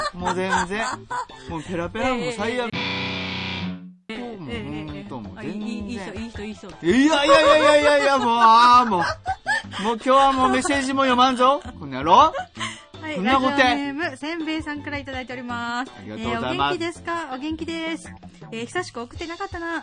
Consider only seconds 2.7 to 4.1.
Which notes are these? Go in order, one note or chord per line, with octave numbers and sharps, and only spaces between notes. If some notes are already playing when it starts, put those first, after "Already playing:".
F#2 B4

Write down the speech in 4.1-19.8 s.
もうほんと、もう全然。いい人、いい人、いい人。いやいやいやいやいやいや、もう、ああ、もう。もう今日はもうメッセージも読まんぞ。この野郎。はい、ラジオネーム、せんべいさんからいただいております。ありがとうございますえーお元気ですか？お元気です。えー久しく送ってなかったな。